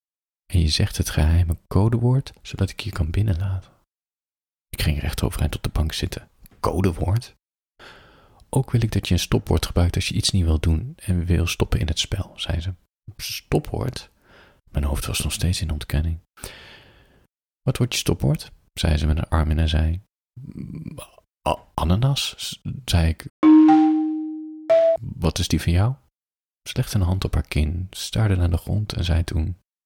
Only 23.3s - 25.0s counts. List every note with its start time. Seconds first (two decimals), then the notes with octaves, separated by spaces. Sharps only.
23.43 D#4
23.68 G5
24.70 E5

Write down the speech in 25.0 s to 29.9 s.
Wat is die van jou? Ze legde een hand op haar kin, staarde naar de grond en zei toen: